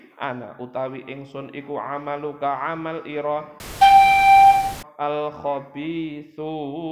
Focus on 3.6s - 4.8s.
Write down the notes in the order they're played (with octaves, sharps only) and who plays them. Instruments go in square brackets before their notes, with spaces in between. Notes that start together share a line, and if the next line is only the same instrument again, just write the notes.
[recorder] G5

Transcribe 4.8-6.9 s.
al khabithu